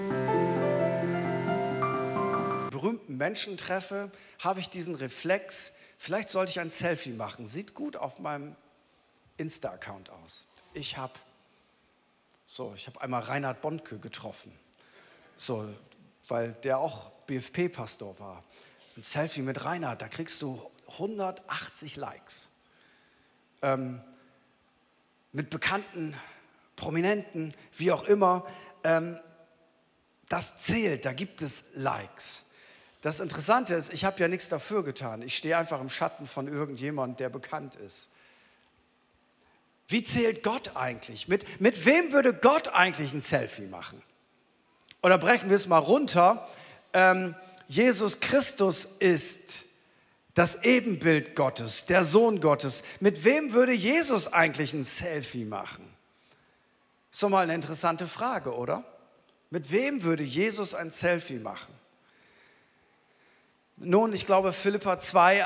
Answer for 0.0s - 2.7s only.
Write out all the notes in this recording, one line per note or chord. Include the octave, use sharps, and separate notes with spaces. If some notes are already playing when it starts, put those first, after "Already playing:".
Already playing: G3
C3
A4
F3
C3
D5
F3 E5
F3
F5
C3
G3 F5
C3
D6
C3
G3 C6
D6
G3
D6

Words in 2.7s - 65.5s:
berühmten Menschen treffe, habe ich diesen Reflex, vielleicht sollte ich ein Selfie machen. Sieht gut auf meinem Insta-Account aus. Ich habe so, ich habe einmal Reinhard Bondke getroffen, so, weil der auch BFP-Pastor war. Ein Selfie mit Reinhard, da kriegst du 180 Likes. Ähm, mit bekannten, Prominenten, wie auch immer. Ähm, das zählt, da gibt es Likes. Das Interessante ist, ich habe ja nichts dafür getan. Ich stehe einfach im Schatten von irgendjemand, der bekannt ist. Wie zählt Gott eigentlich? Mit, mit wem würde Gott eigentlich ein Selfie machen? Oder brechen wir es mal runter. Ähm, Jesus Christus ist das Ebenbild Gottes, der Sohn Gottes. Mit wem würde Jesus eigentlich ein Selfie machen? Ist doch mal eine interessante Frage, oder? Mit wem würde Jesus ein Selfie machen? Nun, ich glaube, Philippa 2